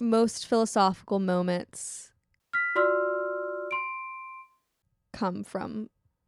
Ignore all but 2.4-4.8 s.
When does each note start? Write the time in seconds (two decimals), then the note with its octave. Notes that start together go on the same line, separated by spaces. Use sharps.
2.53 F6 B6
2.75 F4 F#4 D5 C6 E6 F6
3.71 C6 D7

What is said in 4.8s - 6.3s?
come from